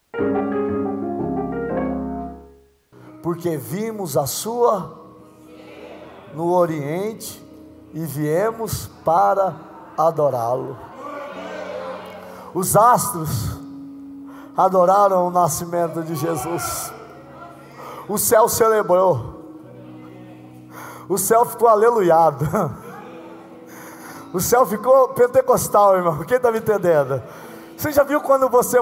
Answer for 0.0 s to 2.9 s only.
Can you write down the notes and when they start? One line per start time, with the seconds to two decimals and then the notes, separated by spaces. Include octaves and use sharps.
0.14 A#4
0.18 G#2 G3 C#4 G#4
0.35 G4
0.52 G#4
0.69 G#2 G3 C#4 G#4
0.85 G4
1.02 F4
1.18 C#2 C#3 F3 C4 D#4 G4
1.36 G4
1.52 A#4
1.69 C#2 C#3 F3 C4 D#4 C5
1.77 C#5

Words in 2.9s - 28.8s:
Porque vimos a sua no Oriente e viemos para adorá-lo. Os astros adoraram o nascimento de Jesus. O céu celebrou. O céu ficou aleluiado. O céu ficou pentecostal, irmão. Quem está me entendendo? Você já viu quando você